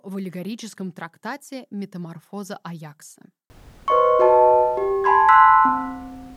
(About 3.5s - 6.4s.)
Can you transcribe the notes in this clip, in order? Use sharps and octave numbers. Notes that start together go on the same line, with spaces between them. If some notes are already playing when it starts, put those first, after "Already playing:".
B4 C5 D#5 C6 C#6
F#4 B4 D#5 A5
G4
G#5 A5 B5 C6 G#6
A5 C6 E6 F#6 B6
C4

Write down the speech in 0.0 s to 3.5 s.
в аллегорическом трактате «Метаморфоза Аякса»